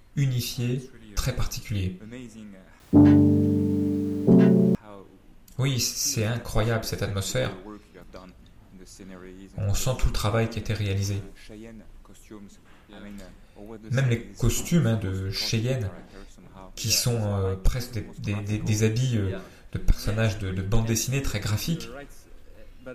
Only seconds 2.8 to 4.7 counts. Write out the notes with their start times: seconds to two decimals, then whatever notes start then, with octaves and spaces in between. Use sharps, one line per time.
2.93 G2 D3 A3 D4
4.27 C3 F#3 A3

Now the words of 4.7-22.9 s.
Oui, c'est incroyable cette atmosphère. On sent tout le travail qui a été réalisé. Même les costumes hein, de Cheyenne, qui sont euh, presque des, des, des, habits euh, de personnages de, de bande dessinée très graphiques.